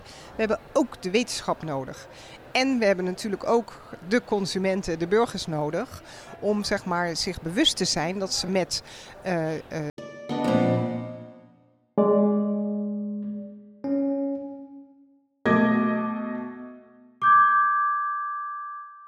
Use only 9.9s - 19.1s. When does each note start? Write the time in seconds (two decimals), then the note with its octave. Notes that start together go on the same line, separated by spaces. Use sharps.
9.98 D5
10.29 B3 D4 D#5
10.44 F2 A#2
11.98 G#3 D5
13.84 C#4
15.45 B2 A3 D#5 D6 G#6 A#6
17.22 D6 G6 G#6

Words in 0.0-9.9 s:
We hebben ook de wetenschap nodig. En we hebben natuurlijk ook de consumenten, de burgers nodig. Om zeg maar, zich bewust te zijn dat ze met uh, uh,